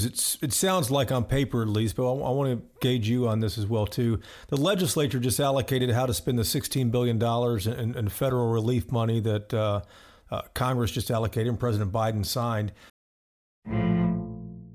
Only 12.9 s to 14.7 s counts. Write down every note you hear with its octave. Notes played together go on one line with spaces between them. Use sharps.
A#1 A2 F3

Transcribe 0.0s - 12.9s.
It's it sounds like on paper at least, but I, I, want to gauge you on this as well too. The legislature just allocated how to spend the 16 billion dollars in, in, federal relief money that uh, uh, Congress just allocated and President Biden signed.